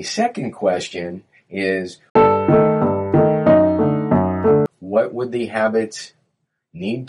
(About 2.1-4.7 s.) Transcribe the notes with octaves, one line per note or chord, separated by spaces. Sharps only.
G2 A4
D#3 A3
G2
D#3 A3
F#2 D#4
D3 A3
F#2
D3 A3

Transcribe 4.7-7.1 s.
what would the habits need